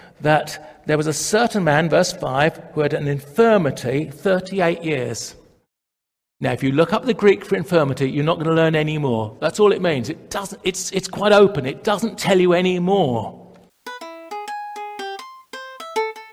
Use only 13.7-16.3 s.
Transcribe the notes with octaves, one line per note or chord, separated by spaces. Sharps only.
B4
E4
G#4
G#5
G#4
G4
C6
C5
E5
A4
A4